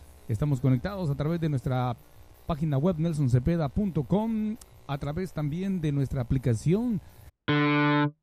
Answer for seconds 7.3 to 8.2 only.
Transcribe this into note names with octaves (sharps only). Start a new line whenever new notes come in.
D3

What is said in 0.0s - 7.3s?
Estamos conectados a través de nuestra página web nelsoncepeda.com, a través también de nuestra aplicación,